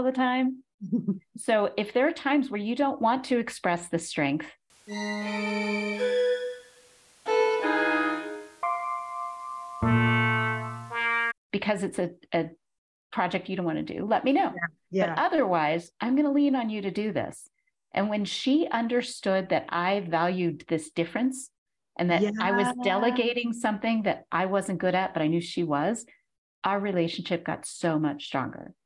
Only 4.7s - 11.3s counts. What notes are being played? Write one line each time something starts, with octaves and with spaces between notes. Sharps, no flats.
G#3 A#5 B6 C7
A4 D#5 D7
B4 G#6 A6
A4 B4
E3 D#4 F4 G#4
F5 C6 D6
A#2 A3
A#3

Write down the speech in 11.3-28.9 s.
because it's a, a project you don't want to do, let me know. Yeah. yeah. But otherwise, I'm going to lean on you to do this. And when she understood that I valued this difference and that yeah. I was delegating something that I wasn't good at, but I knew she was, our relationship got so much stronger.